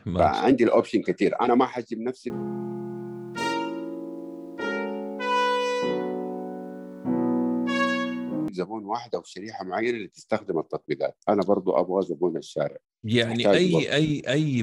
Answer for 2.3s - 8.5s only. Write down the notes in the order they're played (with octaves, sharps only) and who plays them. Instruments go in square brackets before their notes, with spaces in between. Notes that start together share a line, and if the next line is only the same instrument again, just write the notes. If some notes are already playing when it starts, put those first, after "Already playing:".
Already playing: [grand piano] C3 F3 G#3
[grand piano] F3 A#3 C#4 E4 G#4 [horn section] A#4
[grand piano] G#3 C#4 F#4 A4 [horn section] A#4
[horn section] B4
[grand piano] F#3 B3 D4 F#4 A4
B2 F#3 B3 E4
[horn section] C#5
[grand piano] D#3 G3 C4 D#4